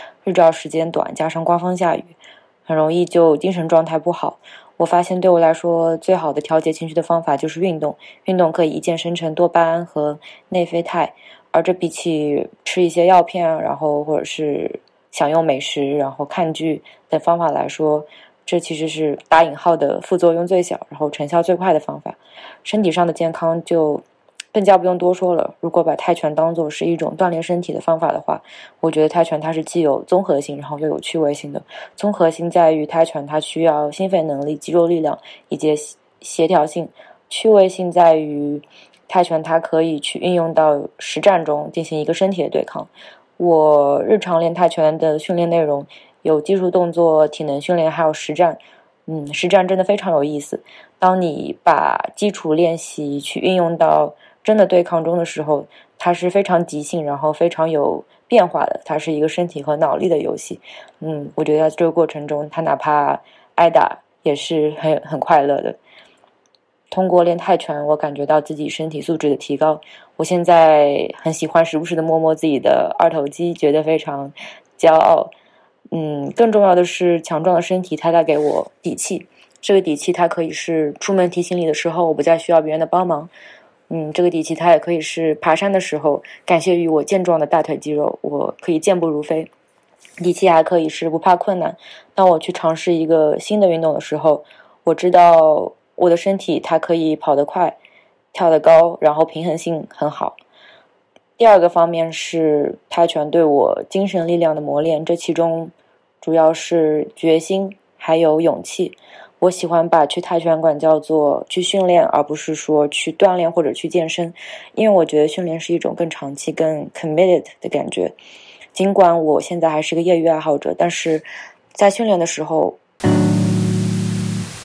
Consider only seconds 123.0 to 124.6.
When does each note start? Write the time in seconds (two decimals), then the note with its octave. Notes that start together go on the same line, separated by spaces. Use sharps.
123.04 A2 D#3 F#3 D4 F#4